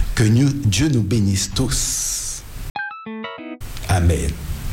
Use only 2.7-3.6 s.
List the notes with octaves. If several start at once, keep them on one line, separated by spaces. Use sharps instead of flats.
G#5 G6
E6
A3
A#4 C#5 E5 B5
B3 D#4 E4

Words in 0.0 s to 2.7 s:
Que nous- Dieu nous bénisse tous.